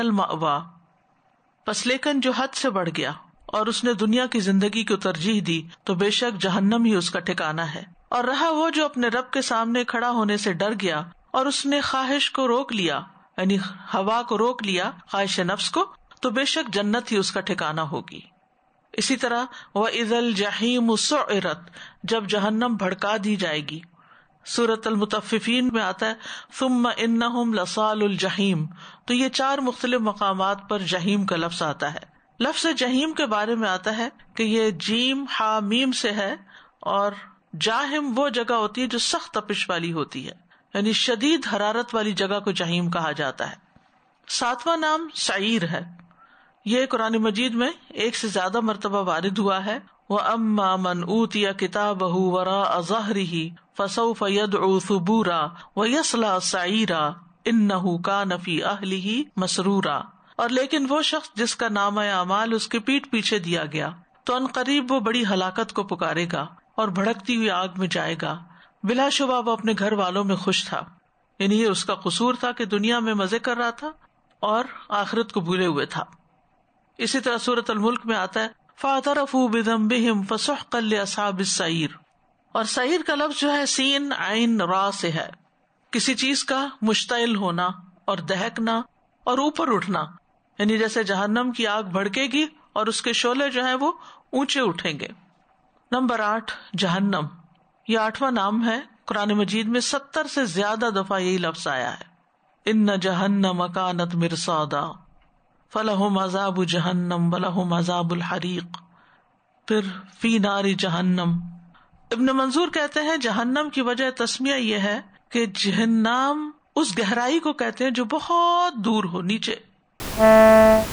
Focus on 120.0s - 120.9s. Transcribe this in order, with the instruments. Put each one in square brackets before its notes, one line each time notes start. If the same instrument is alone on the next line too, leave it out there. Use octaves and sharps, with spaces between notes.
[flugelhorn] A3